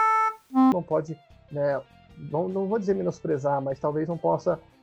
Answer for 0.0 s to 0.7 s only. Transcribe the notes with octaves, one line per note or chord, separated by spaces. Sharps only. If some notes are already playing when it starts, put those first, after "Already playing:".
Already playing: A4
C4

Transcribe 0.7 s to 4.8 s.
Não pode, né? Não, não vou dizer menosprezar, mas talvez não possa